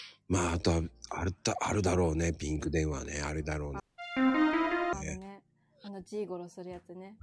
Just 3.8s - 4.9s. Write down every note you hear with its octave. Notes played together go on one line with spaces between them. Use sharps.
F5
C4
D#4 D#5
E4
F4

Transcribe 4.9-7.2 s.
あるね。あの、ジーゴロするやつね。